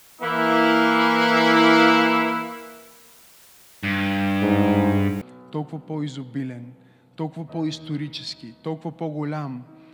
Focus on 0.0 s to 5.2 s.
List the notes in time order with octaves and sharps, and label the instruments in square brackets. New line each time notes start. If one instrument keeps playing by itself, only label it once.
[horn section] E3 A#3 E4
[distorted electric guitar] G2
[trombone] G#2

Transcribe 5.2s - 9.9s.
толкова по-изобилен, толкова по-исторически, толкова по-голям